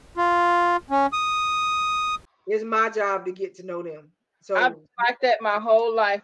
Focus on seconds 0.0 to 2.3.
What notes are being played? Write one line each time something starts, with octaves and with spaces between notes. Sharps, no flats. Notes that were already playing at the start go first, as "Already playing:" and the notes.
F4
C#4
D#6